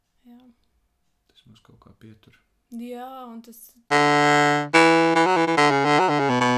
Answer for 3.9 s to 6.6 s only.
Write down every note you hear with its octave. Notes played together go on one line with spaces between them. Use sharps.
D3
E3
E3
F#3
E3
E3
D3
C#3
D3
F#3
D3
C#3
B2
B2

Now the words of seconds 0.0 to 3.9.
Jā. Tas mums kaut kā pietur. Jā, un tas,